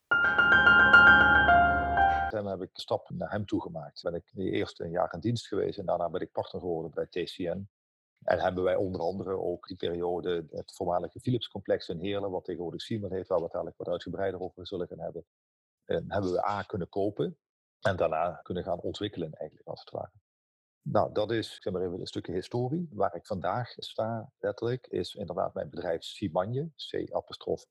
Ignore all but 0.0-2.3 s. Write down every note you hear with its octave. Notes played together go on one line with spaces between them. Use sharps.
F6
G6
F6
G6
F6
G6
F6
G6
F6
G6
F5 F6
G5 G6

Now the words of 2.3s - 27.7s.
hem heb ik de stap naar hem toe gemaakt. Ben ik eerst een jaar in dienst geweest en daarna ben ik partner geworden bij TCN. En hebben wij onder andere ook die periode het voormalige Philips-complex in Heerlen, wat tegenwoordig Siemens heeft, waar we het eigenlijk wat uitgebreider over zullen gaan hebben, en hebben we A kunnen kopen en daarna kunnen gaan ontwikkelen eigenlijk als het ware. Nou, dat is zeg maar even een stukje historie. Waar ik vandaag sta, letterlijk, is inderdaad mijn bedrijf Simanje, C-apostrof